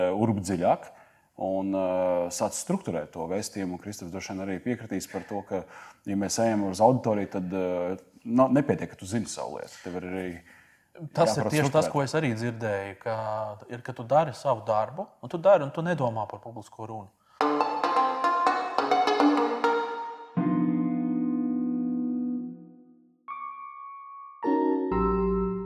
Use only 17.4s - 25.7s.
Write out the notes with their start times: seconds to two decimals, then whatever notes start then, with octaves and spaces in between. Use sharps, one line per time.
17.41 D3
17.61 A5
17.84 F3
17.96 C4
18.24 F4
18.47 F#4
18.78 C#3
18.91 F#5
19.07 G#4
19.20 D4
19.37 A#3
19.64 A#4
20.37 F3 B3 D4 D#4 F4
23.28 C#6 D6
24.43 C#4 D#4 F#4 A#4 A5 A#5
24.91 A1 F#3 G4 A#5 C6 E6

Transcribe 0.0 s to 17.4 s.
urbi dziļāk un uh, sāc struktūrēt to vēstījumu. Kristofers droši vien arī piekritīs par to, ka, ja mēs ejam uz auditoriju, tad uh, nepietiek, ka tu zini savu lietu. Tas ir tieši tas, ko es arī dzirdēju, ka, ir, ka tu dari savu darbu, un tu dari, un tu nedomā par publisko runu.